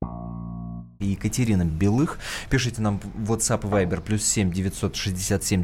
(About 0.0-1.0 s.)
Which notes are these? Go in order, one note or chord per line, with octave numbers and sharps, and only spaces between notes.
A#1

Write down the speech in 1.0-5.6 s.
и Екатерина Белых. Пишите нам в WhatsApp и Viber плюс 7 967